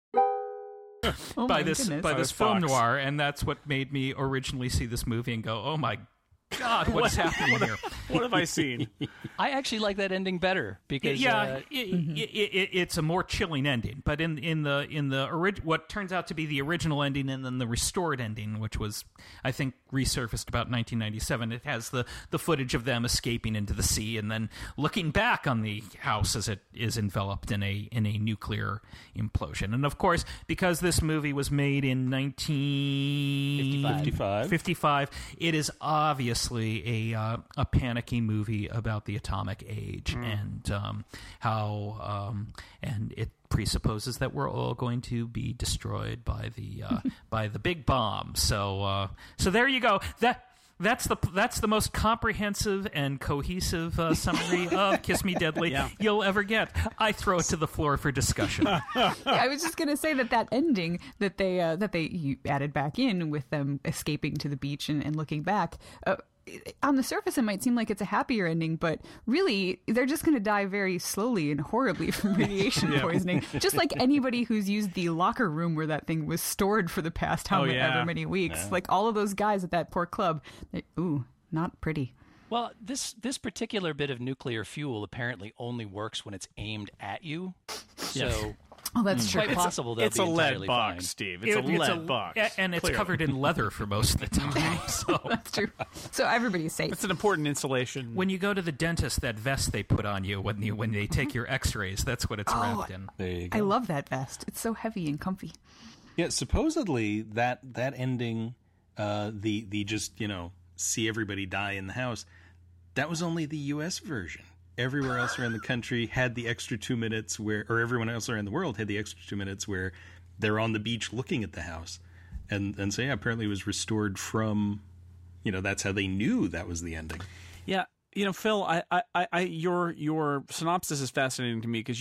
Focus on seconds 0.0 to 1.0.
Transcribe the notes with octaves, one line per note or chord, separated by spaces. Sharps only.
G#4 B4 G5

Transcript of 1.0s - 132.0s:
Oh by this goodness. by this film noir, and that's what made me originally see this movie and go, "Oh my god, what's happening here?" What have I seen? I actually like that ending better because yeah, uh, i i i it's a more chilling ending. But in in the in the orig- what turns out to be the original ending and then the restored ending, which was I think resurfaced about 1997, it has the the footage of them escaping into the sea and then looking back on the house as it is enveloped in a in a nuclear implosion. And of course, because this movie was made in 1955, 55. 55, it is obviously a uh, a movie about the atomic age and um, how um, and it presupposes that we're all going to be destroyed by the uh, by the big bomb. So uh, so there you go. That that's the that's the most comprehensive and cohesive uh, summary of Kiss Me Deadly Yeah. you'll ever get. I throw it to the floor for discussion. I was just gonna say that that ending that they uh, that they you added back in with them escaping to the beach and, and looking back. Uh, on the surface, it might seem like it's a happier ending, but really, they're just going to die very slowly and horribly from radiation poisoning. Just like anybody who's used the locker room where that thing was stored for the past Oh, however yeah. many weeks. Like all of those guys at that poor club. They, ooh, not pretty. Well, this this particular bit of nuclear fuel apparently only works when it's aimed at you. So Oh, that's It's true. quite possible they'll it's be a lead box, fine. Steve. It's It- a lead box, and it's clearly. covered in leather for most of the time. so That's true. So everybody's safe. It's an important insulation. when you go to the dentist, that vest they put on you when you when they take your X-rays, that's what it's Oh, wrapped in. There you go. I love that vest. It's so heavy and comfy. Yeah, supposedly that that ending, uh, the the just you know see everybody die in the house, that was only the U.S. version. Everywhere else around the country had the extra two minutes where, or everyone else around the world had the extra two minutes where they're on the beach looking at the house, and and so yeah, apparently it was restored from, you know, that's how they knew that was the ending. Yeah, you know, Phil, I, I, I- your your synopsis is fascinating to me because